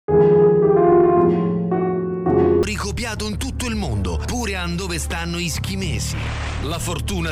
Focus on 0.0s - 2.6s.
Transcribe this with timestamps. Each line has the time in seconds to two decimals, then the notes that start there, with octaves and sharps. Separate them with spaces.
0.08 D#2 D3 F3 G#3 G#4
0.35 G#4
0.62 G4
0.76 F4
0.90 F#4
1.03 F4
1.17 A2 F3 G#3
1.71 F#4
2.26 F2 C#3 F3 G#3 F#4